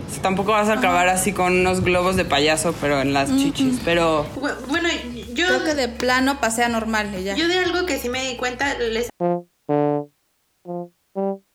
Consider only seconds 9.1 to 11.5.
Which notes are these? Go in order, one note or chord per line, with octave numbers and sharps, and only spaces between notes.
F3
D3
F3
G3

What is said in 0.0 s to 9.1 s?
O sea, tampoco vas a acabar así con unos globos de payaso, pero en las chichis. Pero Bu- Bueno, yo, Creo que de plano pasea normal y ya. yo de algo que sí me di cuenta, les